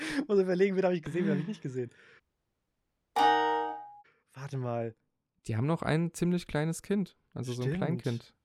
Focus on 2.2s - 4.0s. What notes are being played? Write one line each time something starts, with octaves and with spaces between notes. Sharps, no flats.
D#4 A#4 F#5 G#5